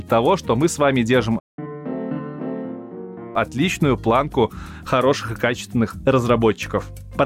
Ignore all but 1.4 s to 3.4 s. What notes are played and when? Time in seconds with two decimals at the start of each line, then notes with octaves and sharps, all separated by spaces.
1.58 D3
1.85 F#3 A3 C4
2.11 D3
2.38 F#3 A3 C4
2.64 A#2
2.91 F#3 A#3
3.17 A#2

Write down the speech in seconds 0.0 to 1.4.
того, что мы с вами держим